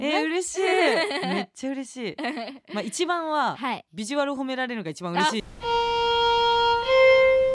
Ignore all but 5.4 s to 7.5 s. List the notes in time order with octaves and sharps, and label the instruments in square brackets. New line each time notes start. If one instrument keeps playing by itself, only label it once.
[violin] A#4
C5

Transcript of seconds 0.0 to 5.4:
えー、嬉しい。めっちゃ嬉しい。まあ一番ははい。ビジュアル褒められるのが一番嬉しい。